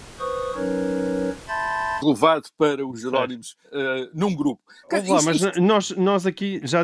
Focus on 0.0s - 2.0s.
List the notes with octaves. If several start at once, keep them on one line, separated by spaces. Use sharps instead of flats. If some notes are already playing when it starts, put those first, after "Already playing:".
B4 C5 C#6 D#6
F#3 C#4 D#4 A#4 B4 C#5
E5 A5 B5 C6 G6 A6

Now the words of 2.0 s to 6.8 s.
levado para os Jerónimos uh, num grupo. Ouve lá, mas nós, nós aqui já